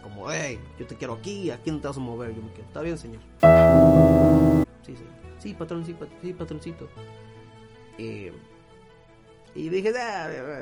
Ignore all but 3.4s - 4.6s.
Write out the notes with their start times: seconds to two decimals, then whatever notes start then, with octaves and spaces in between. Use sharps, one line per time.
3.43 E2 E5
3.69 C3 D#3
3.96 E2
4.22 C3 D#3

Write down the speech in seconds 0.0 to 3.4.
como, hey, yo te quiero aquí, aquí no te vas a mover. Yo me quedo, está bien, señor.